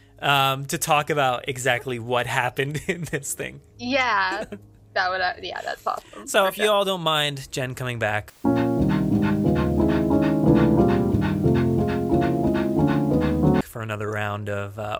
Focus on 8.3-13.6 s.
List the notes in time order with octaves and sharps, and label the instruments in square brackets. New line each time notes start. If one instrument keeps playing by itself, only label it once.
[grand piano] A#2 F3 A#3 C#4
C2 C3 D#3 G3
G#2 D#3 G3
D#2 C#3 F3 G#3 B3
D#3 G#3 C4 E4 G#4
D#3 G#3 C#4 E4
C#2 C3 E3 A3 D4
A#2 G3 C4 F4 G#4
G2 D#3 G3
F2 C3 F3 A3
F3 G#3 C4 F4 G#4
C#3 F3 A#3 C#4 E4
F3 G#3 C4 E4
D3 F3 A3 C#4
D#2 D#3 G#3 B3
D3 F#3 A3 C4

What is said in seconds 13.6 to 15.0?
for another round of uh,